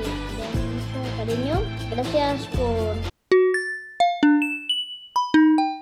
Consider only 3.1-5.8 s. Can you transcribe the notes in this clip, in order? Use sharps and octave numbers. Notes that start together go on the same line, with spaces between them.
F#4
A6
F5
D4
E7
F#7
B5
D#4
G5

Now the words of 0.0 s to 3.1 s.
de mucho cariño. Gracias por